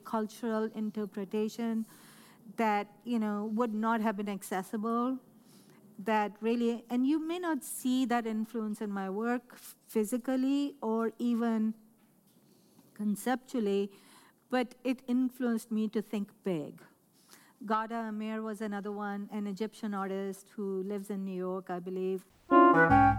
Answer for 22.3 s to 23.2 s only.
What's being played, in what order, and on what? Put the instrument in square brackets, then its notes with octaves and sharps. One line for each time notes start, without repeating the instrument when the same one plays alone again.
[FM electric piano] C#4 D4 E4 [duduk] F4
[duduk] E3 [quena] B4
[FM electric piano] B1 G#2 [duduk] C#4 [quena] G5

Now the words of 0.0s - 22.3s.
cultural interpretation that, you know, would not have been accessible, that really, and you may not see that influence in my work physically or even conceptually, but it influenced me to think big. Ghada Amer was another one, an Egyptian artist who lives in New York, I believe,